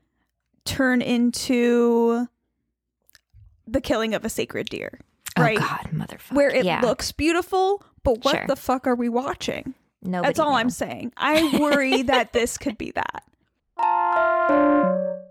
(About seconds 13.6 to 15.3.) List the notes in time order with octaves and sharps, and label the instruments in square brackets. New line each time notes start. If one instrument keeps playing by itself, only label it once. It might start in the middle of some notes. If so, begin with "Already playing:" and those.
[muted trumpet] F4 [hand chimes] A5 A#5
[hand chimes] E5 F6
[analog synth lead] D4 [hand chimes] C#5 D5
[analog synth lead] F#3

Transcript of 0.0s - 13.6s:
turn into the killing of a sacred deer, oh, right? Oh God, motherfucker! Where it yeah. looks beautiful, but what Sure. the fuck are we watching? Nobody That's all. I'm saying. I worry that this could be that.